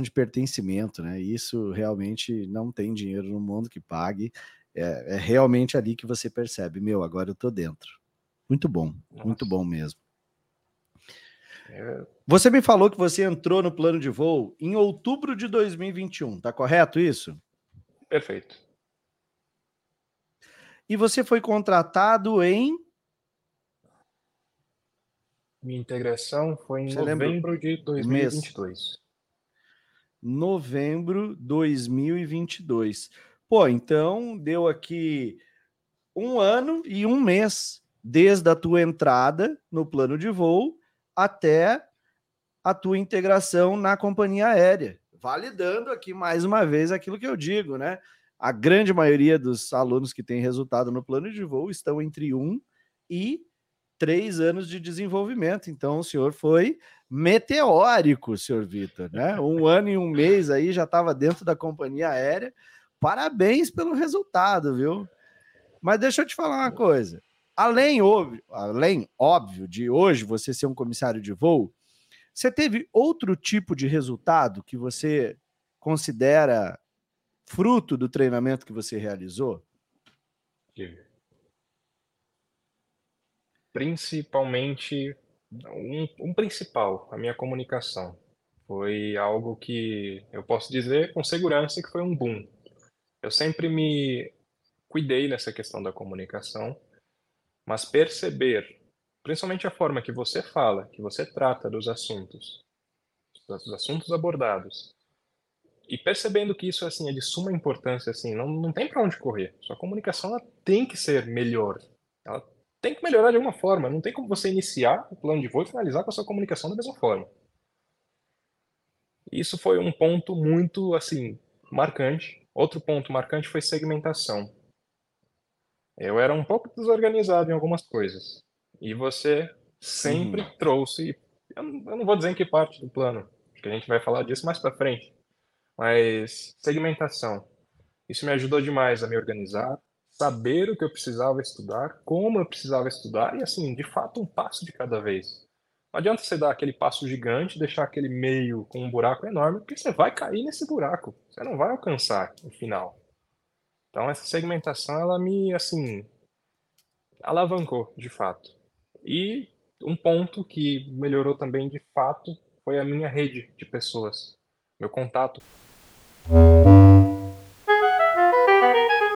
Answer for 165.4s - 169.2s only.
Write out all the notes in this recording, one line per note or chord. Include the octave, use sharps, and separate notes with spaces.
E2
G2
G#4
F#5
E5
F4
B4
G4
B3
A#4
G#5
G#4